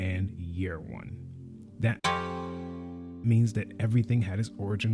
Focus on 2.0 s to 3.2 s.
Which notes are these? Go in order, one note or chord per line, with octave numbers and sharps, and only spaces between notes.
F2 C4 F4 G4 C#5 G#5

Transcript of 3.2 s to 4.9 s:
means that everything had its origin